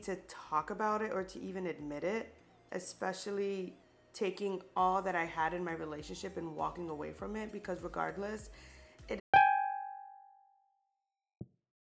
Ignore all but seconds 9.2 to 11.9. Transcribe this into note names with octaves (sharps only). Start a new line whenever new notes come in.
G5 G#5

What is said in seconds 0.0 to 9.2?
to talk about it or to even admit it, especially taking all that I had in my relationship and walking away from it because, regardless, it